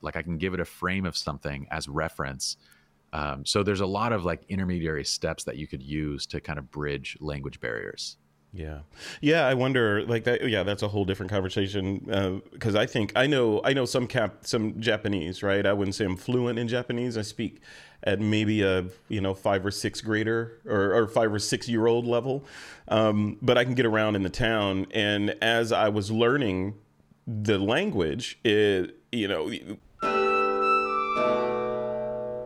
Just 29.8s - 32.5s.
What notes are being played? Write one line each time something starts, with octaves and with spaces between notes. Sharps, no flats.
A3 D4 G4 B4 E6
E6
D6
B2 A3 E4